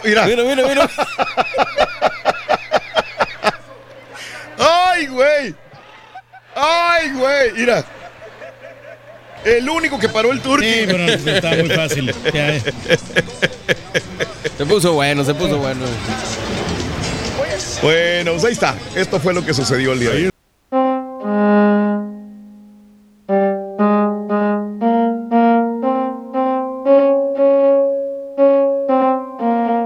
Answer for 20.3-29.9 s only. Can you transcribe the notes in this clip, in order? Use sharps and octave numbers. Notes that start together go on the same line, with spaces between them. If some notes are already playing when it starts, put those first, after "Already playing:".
C4
G#3
G3
G#3
G#3
A#3
A#3
C4
C4
C#4
C#4
C#4
C4
A#3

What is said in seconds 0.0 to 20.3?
Mira. Mira, mira, mira. ¡Ay, güey! ¡Ay, güey! Mira. El único que paró el turqui. Sí, pero está muy fácil. Ya, eh. Se puso bueno, se puso bueno. Bueno, pues ahí está. Esto fue lo que sucedió el día de Ahí hoy.